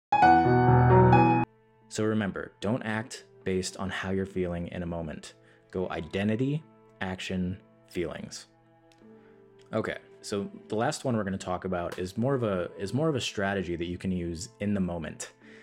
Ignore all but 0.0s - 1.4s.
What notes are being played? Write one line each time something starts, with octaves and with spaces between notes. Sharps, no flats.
G#5
E2 F#5
B2
E1
F#3
E2 G#5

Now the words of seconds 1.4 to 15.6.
So remember, don't act based on how you're feeling in a moment. Go identity, action, feelings. Okay, so the last one we're going to talk about is more of a is more of a strategy that you can use in the moment.